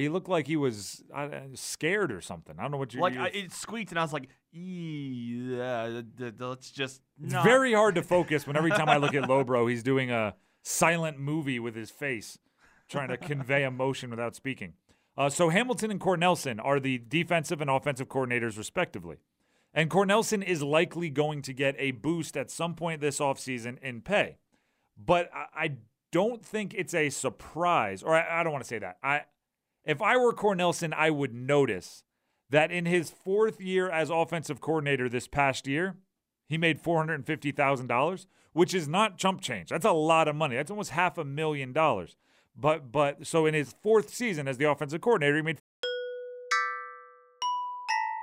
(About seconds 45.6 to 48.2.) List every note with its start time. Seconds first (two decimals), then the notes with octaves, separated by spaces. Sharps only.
45.83 B4
46.51 D6 E6 G6 A6 B6 C#7
47.42 B5
47.89 A5 A#5 A#6 B6